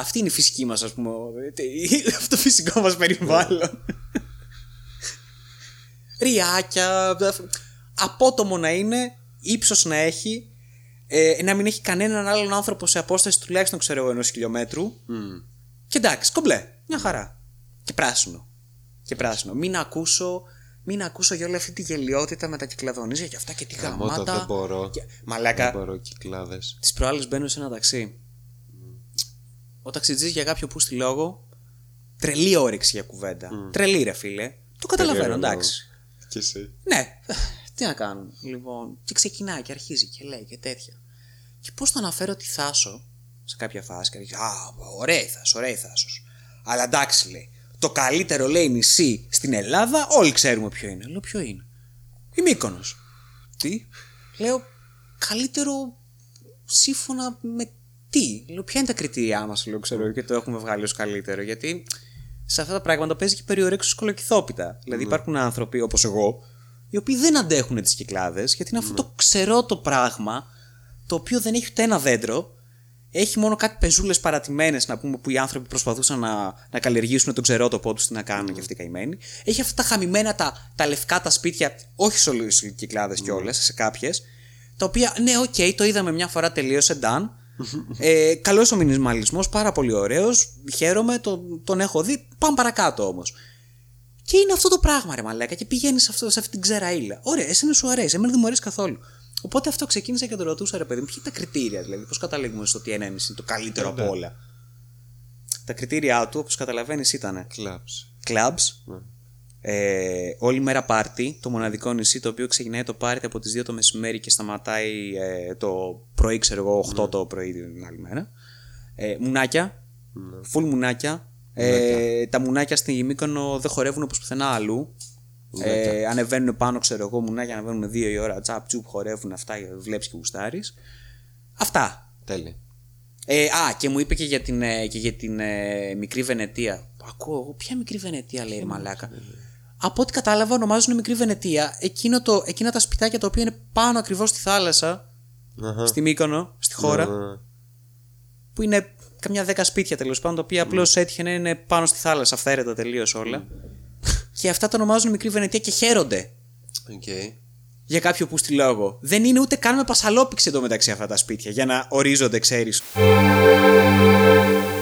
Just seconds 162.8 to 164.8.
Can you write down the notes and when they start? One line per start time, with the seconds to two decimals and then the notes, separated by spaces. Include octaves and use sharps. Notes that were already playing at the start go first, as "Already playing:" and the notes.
162.94 G2 A4 C5 G5